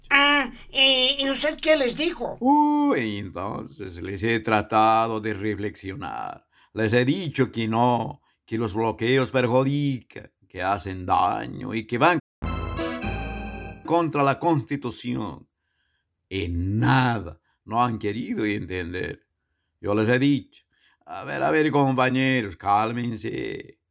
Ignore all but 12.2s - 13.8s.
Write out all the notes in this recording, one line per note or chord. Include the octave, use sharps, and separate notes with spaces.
G#1 E2 C6 E6
B3 E4 C#5
A1 F#2 G#3 G5 D#7 E7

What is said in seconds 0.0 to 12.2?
Ah, ¿y, usted qué les dijo? Uy, entonces les he tratado de reflexionar. Les he dicho que no, que los bloqueos perjudican, que hacen daño y que van